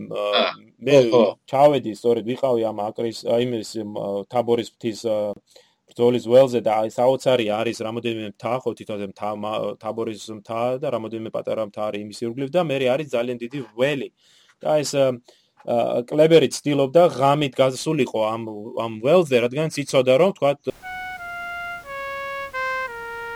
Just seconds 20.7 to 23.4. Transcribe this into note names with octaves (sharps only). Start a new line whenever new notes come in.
F#5
F5
C#5
C5
A#4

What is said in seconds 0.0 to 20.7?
მე ჩავედი სწორედ ვიყავი ამ აკრის აი ეს თაბორის ფთის ბრძოლის ველზე და აი საოცარი არის რამოდენიმე მთა ხო თვითონზე მთა თაბორის მთა და რამოდენიმე პატარა მთა არის იმის ირგვლივ და მე არის ძალიან დიდი ველი. და ეს კლებერი ცდილობდა ღამით გასულიყო ამ ამ ველზე რადგან იცოდა რომ თქვა